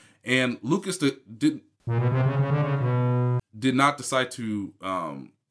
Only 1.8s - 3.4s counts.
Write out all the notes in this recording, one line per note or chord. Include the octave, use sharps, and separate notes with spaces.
A#2
B2
C3
C#3
C#3
D3
C#3
B2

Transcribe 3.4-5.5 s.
did not decide to um,